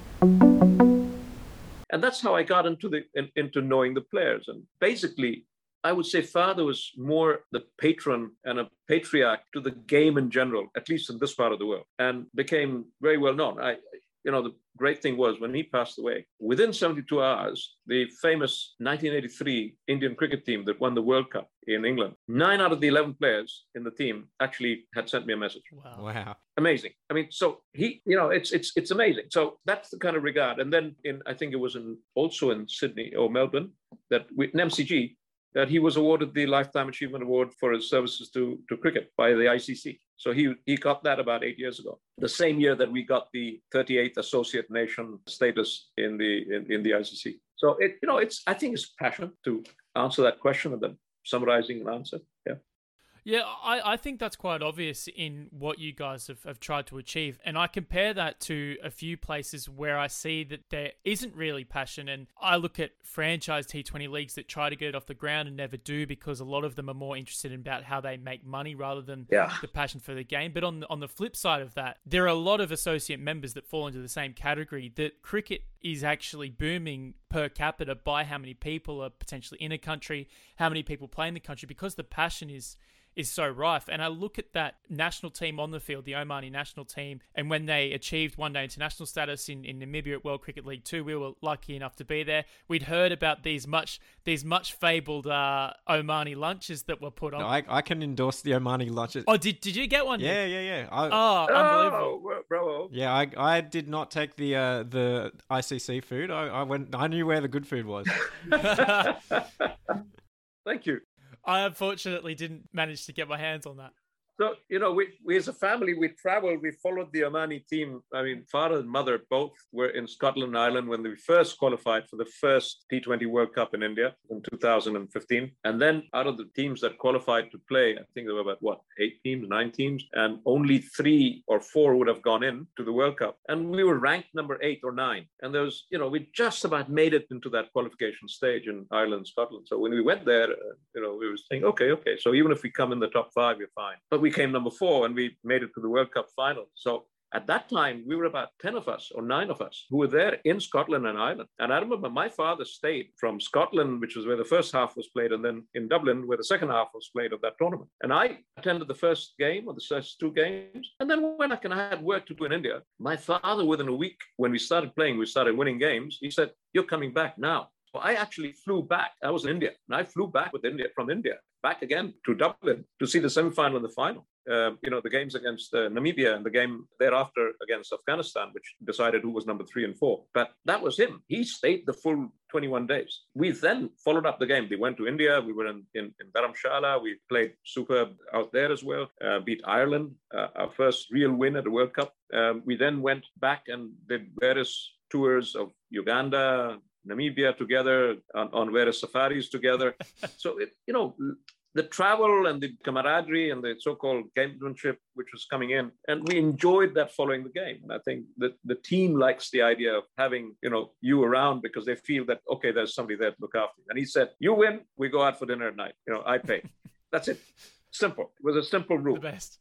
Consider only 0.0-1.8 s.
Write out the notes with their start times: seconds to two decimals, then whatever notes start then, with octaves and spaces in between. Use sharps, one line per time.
0.22 F#3
0.41 B3 D4
0.61 F#3
0.80 B3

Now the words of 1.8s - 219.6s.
And that's how I got into the in, into knowing the players. And basically, I would say father was more the patron and a patriarch to the game in general, at least in this part of the world, and became very well known. I, you know, the great thing was when he passed away, within 72 hours, the famous 1983 Indian cricket team that won the World Cup in England, nine out of the 11 players in the team actually had sent me a message. Wow. Wow. Amazing. I mean, so he, you know, it's, it's, it's amazing. So that's the kind of regard. And then in, I think it was in, also in Sydney or Melbourne that we, in MCG, that he was awarded the Lifetime Achievement Award for his services to, to cricket by the ICC. So he, he got that about eight years ago, the same year that we got the 38th associate nation status in the in, in the ICC. So it you know it's I think it's passion to answer that question and then summarizing an answer. Yeah. Yeah, I, I think that's quite obvious in what you guys have, have tried to achieve. And I compare that to a few places where I see that there isn't really passion. And I look at franchise T20 leagues that try to get it off the ground and never do because a lot of them are more interested in about how they make money rather than yeah. the passion for the game. But on on the flip side of that, there are a lot of associate members that fall into the same category that cricket is actually booming per capita by how many people are potentially in a country, how many people play in the country because the passion is is so rife. And I look at that national team on the field, the Omani national team, and when they achieved one day international status in, in Namibia at World Cricket League Two, we were lucky enough to be there. We'd heard about these much these much fabled uh, Omani lunches that were put on. No, I, I can endorse the Omani lunches. Oh, did, did you get one? Yeah, yeah, yeah. I, oh, unbelievable. Oh, bravo. Yeah, I, I did not take the uh, the ICC food. I, I went. I knew where the good food was. Thank you. I unfortunately didn't manage to get my hands on that. So, you know, we, we as a family, we traveled, we followed the Omani team. I mean, father and mother both were in Scotland and Ireland when we first qualified for the first T20 World Cup in India in 2015. And then out of the teams that qualified to play, I think there were about what, eight teams, nine teams, and only three or four would have gone in to the World Cup. And we were ranked number eight or nine. And there was, you know, we just about made it into that qualification stage in Ireland, Scotland. So when we went there, uh, you know, we were saying, okay, okay. So even if we come in the top five, we're fine. But we came number four and we made it to the World Cup final. So at that time, we were about 10 of us or nine of us who were there in Scotland and Ireland. And I remember my father stayed from Scotland, which was where the first half was played, and then in Dublin, where the second half was played of that tournament. And I attended the first game or the first two games. And then when I can, I had work to do in India, my father, within a week, when we started playing, we started winning games, he said, You're coming back now. I actually flew back. I was in India, and I flew back with India from India back again to Dublin to see the semi-final and the final. Uh, you know, the games against uh, Namibia and the game thereafter against Afghanistan, which decided who was number three and four. But that was him. He stayed the full 21 days. We then followed up the game. They went to India. We were in, in, in Dharamshala. We played superb out there as well, uh, beat Ireland, uh, our first real win at the World Cup. Um, we then went back and did various tours of Uganda, Namibia together on, on various safaris together. so, it, you know, the travel and the camaraderie and the so-called gamesmanship which was coming in and we enjoyed that following the game. And i think that the team likes the idea of having you know you around because they feel that okay there's somebody there to look after you. And he said you win we go out for dinner at night. You know i pay. That's it Simple. It was a simple rule. The best.